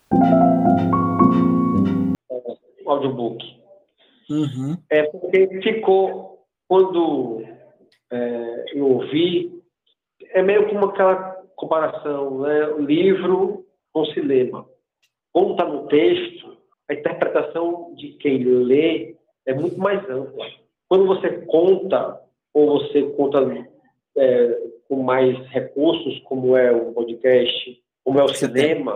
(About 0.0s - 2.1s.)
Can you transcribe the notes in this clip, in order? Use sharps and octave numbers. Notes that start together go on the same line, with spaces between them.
A#2 F3 C4 G5
F5
E5
F5
G#2 F3 C4 F5
C#6
A#2 F3 G#3 C4 C#6
G2 F3 C4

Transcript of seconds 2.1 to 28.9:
É, audiobook. Uhum. É porque ficou, quando é, eu ouvi, é meio como aquela comparação, né? livro com cinema. Como está no texto, a interpretação de quem lê é muito mais ampla. Quando você conta, ou você conta é, com mais recursos, como é o podcast, como é o cinema.